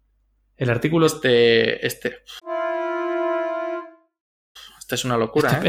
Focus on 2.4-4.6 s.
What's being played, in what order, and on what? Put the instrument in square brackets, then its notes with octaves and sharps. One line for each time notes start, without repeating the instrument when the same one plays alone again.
[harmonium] E4 F4